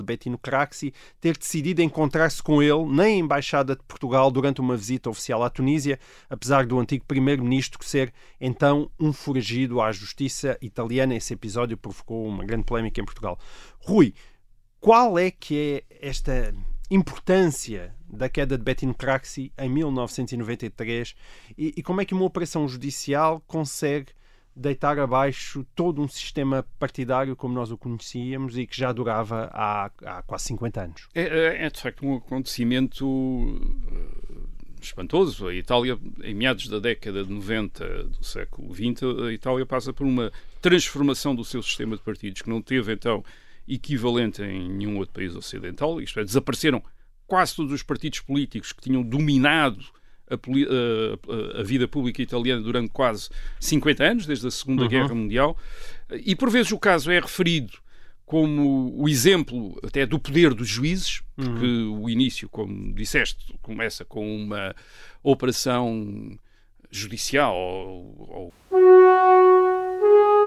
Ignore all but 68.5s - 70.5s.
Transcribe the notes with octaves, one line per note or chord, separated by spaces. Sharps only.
F#4
G#4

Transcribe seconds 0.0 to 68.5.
Bettino Craxi, ter decidido encontrar-se com ele na Embaixada de Portugal durante uma visita oficial à Tunísia, apesar do antigo Primeiro-Ministro ser então um foragido à justiça italiana. Esse episódio provocou uma grande polémica em Portugal. Rui, qual é que é esta importância da queda de Bettino Craxi em 1993 e, e, como é que uma operação judicial consegue deitar abaixo todo um sistema partidário como nós o conhecíamos e que já durava há, há quase 50 anos. É, é, é de facto um acontecimento uh, espantoso. A Itália, em meados da década de 90 do século XX, a Itália passa por uma transformação do seu sistema de partidos que não teve então equivalente em nenhum outro país ocidental, isto é, desapareceram quase todos os partidos políticos que tinham dominado a, a, vida pública italiana durante quase 50 anos, desde a Segunda uhum. Guerra Mundial, e por vezes o caso é referido como o exemplo até do poder dos juízes, porque uhum. o início, como disseste, começa com uma operação judicial, ou, ou,